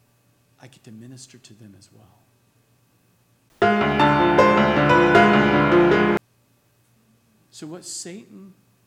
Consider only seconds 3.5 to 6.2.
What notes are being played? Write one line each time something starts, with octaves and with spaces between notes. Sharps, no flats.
G#3 F5
D2
D3 A5
F3
G#3 C5
D2
D3
B4
F3
G#3 F5
D2
D3
F3
G#3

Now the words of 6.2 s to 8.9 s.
So, what Satan